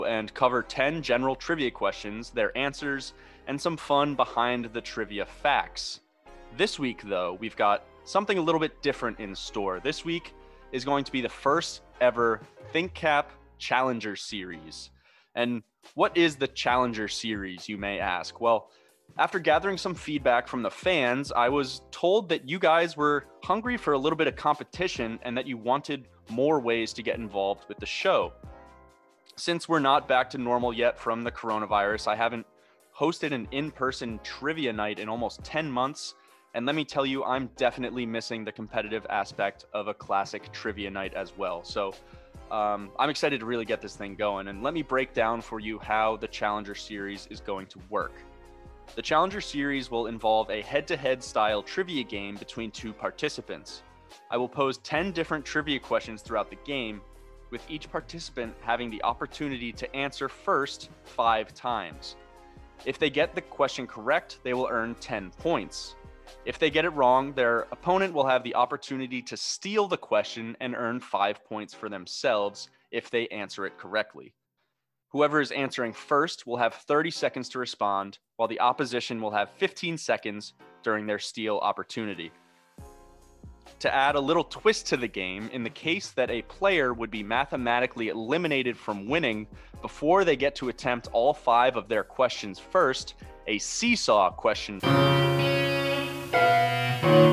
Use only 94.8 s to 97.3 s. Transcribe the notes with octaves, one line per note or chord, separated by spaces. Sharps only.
F2 C#3 G4
C#4
B2 B4 F5 F#5
A#2 D#3 C#5 F#5